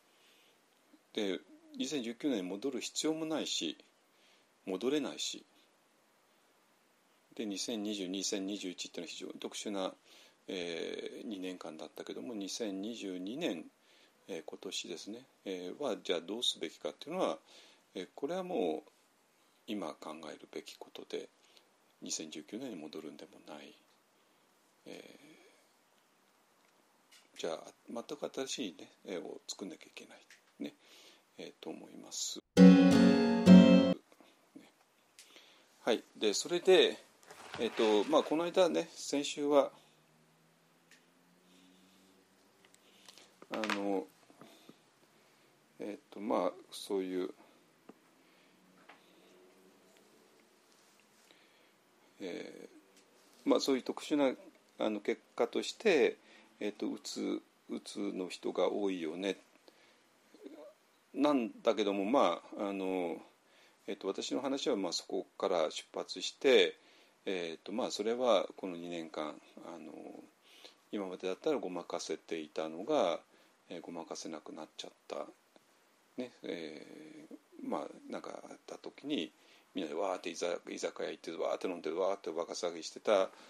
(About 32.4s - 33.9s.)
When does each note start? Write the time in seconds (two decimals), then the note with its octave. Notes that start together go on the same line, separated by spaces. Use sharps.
32.57 F#3 C4 C#4 B4 C5
32.91 A#3 G#4 C#5 A5
33.46 F#3 A#3 C#4 G4 C5 E5